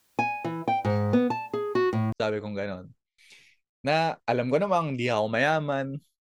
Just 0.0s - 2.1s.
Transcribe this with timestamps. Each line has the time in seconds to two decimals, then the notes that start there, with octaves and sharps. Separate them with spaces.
0.19 G#5
0.44 E3
0.68 G5
0.85 G#2
1.13 B3
1.30 A5
1.53 G#4
1.75 F#4
1.93 A2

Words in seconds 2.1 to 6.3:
Sabi kong ganon. Na alam ko namang hindi ako mayaman,